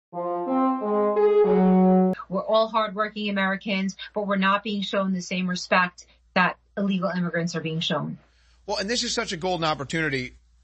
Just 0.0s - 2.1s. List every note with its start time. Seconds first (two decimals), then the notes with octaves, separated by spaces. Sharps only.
0.13 F3
0.47 C4
0.82 G#3
1.16 G#4
1.45 F#3